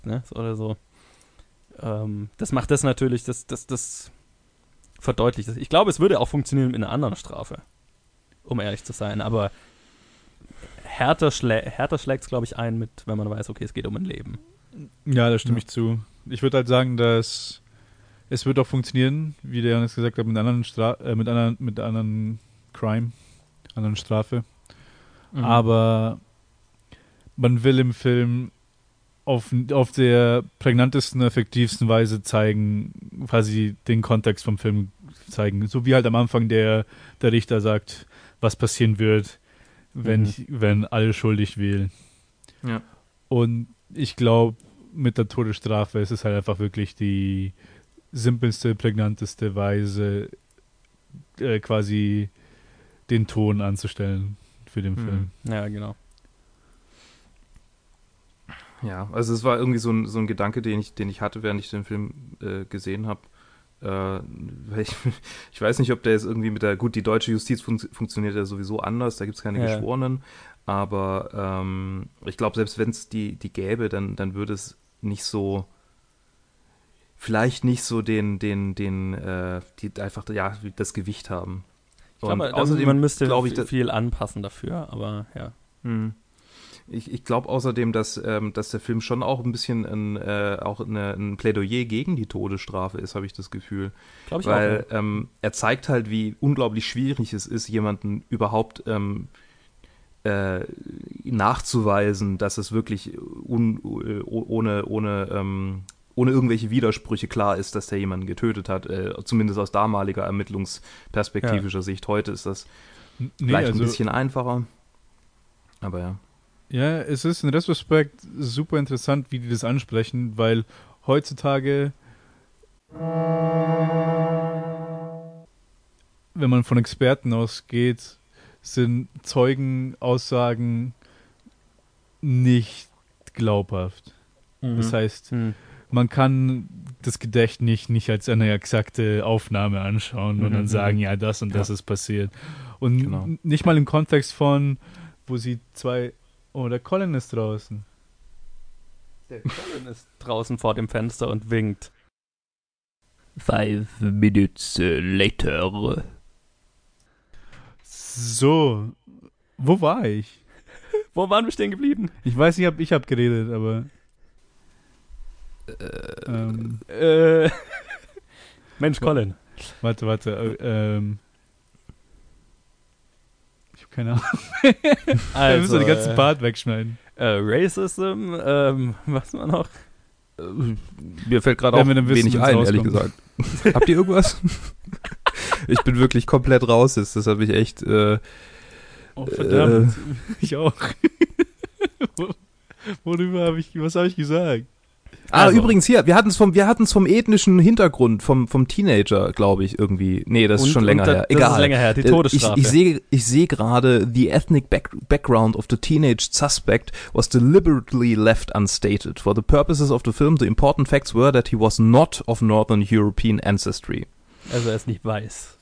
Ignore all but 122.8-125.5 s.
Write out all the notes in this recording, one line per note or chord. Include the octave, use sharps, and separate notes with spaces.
D#3 E3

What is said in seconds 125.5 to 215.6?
wenn man von Experten ausgeht, sind Zeugenaussagen nicht glaubhaft. Mhm. Das heißt, mhm. man kann das Gedächtnis nicht als eine exakte Aufnahme anschauen mhm. und dann mhm. sagen, ja, das und das ist passiert. Und genau. nicht mal im Kontext von, wo sie zwei, oh, der Colin ist draußen. Der Colin ist draußen vor dem Fenster und winkt. Five minutes later. So, wo war ich? wo waren wir stehen geblieben? Ich weiß nicht, ich habe geredet, aber. Äh, ähm, äh, Mensch, Colin. Warte, warte. Äh, ähm, ich habe keine Ahnung. also, wir müssen den ganzen Part wegschneiden. Äh, Racism, ähm, was war noch? Äh, mir fällt gerade auch wenig ein, ehrlich gesagt. Habt ihr irgendwas? ich bin wirklich komplett raus jetzt. Das habe ich echt. Äh, oh, verdammt. Äh, ich auch. Worüber habe ich. Was habe ich gesagt? Ah, also. übrigens hier, wir hatten es vom, wir hatten's vom ethnischen Hintergrund, vom, vom Teenager, glaube ich, irgendwie. Nee, das und, ist schon länger her. Egal. Das ist länger her, die Todesstrafe. Ich, ich sehe ich seh gerade, the ethnic back, background of the teenage suspect was deliberately left unstated. For the purposes of the film, the important facts were that he was not of Northern European ancestry. Also er ist nicht weiß,